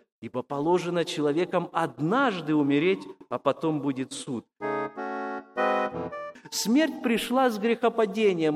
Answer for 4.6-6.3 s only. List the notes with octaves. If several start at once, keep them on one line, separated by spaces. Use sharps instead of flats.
C#3 A3 D#4 G#4
A3 C#4 F#4
G#3 C4 F#4 B4 D#5
F2 B2 E3
D5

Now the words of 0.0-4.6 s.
Ибо положено человеком однажды умереть, а потом будет суд.